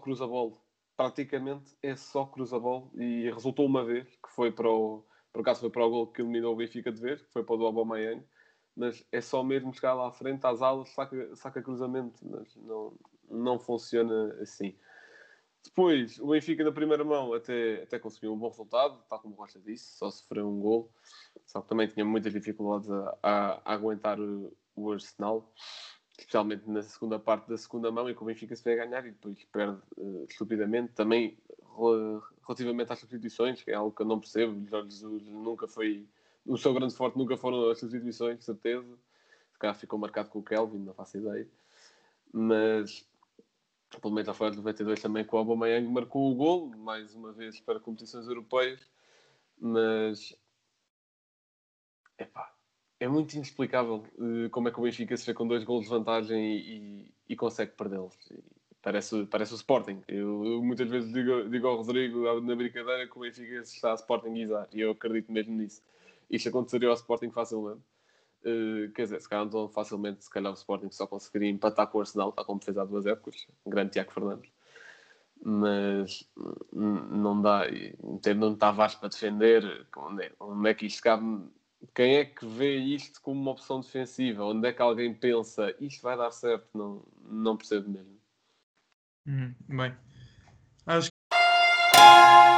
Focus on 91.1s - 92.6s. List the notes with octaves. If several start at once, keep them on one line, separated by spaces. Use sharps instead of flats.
F5
F4 F5 G#5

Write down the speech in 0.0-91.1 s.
cruza-bola. Praticamente é só cruza-bola, e resultou uma vez, que foi para o, por acaso foi para o gol que eliminou o Benfica de vez, que foi para o do Aubameyang, mas é só mesmo chegar lá à frente, às alas, saca, saca cruzamento, mas não, não funciona assim. Depois, o Benfica na primeira mão até, até conseguiu um bom resultado, tal como o Rocha disse, só sofreu um gol, só que também tinha muitas dificuldades a, a, a aguentar o, o, Arsenal, especialmente na segunda parte da segunda mão, em que o Benfica se vai ganhar e depois perde uh, estupidamente. Também relativamente às substituições, que é algo que eu não percebo, Jorge Jesus nunca foi, o seu grande forte nunca foram as substituições, certeza. Se calhar ficou marcado com o Kelvin, não faço ideia. Mas pelo menos já foi em 92 também que o Aubameyang marcou o gol, mais uma vez para competições europeias, mas epá, é muito inexplicável uh, como é que o Benfica se vê com dois gols de vantagem e, e, e consegue perdê-los. Parece, parece o Sporting. Eu, eu, muitas vezes digo, digo ao Rodrigo na brincadeira que o Benfica está a Sportingizar e eu acredito mesmo nisso. Isto aconteceria ao Sporting facilmente. Uh, quer dizer, se calhar não tão facilmente, se calhar o Sporting só conseguiria empatar com o Arsenal, tal como fez há duas épocas, grande Tiago Fernandes. Mas não dá, não Tavares para defender, onde é, onde é que isto cabe? Quem é que vê isto como uma opção defensiva? Onde é que alguém pensa isto vai dar certo? Não, não percebo mesmo. Hum, bem, acho